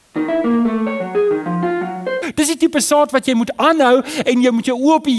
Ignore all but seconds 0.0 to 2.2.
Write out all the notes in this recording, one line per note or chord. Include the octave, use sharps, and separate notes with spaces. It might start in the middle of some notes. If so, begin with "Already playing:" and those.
D#3
E4
A#3
A3
C#5
F#3
G#4
D#3
F3
F4
F#3
C5